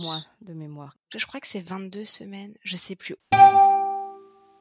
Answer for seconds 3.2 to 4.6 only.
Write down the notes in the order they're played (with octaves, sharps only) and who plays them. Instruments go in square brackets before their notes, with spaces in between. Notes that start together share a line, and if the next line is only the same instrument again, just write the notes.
[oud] G4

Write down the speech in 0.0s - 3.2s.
mois de mémoire. Je crois que c'est 22 semaines, je sais plus.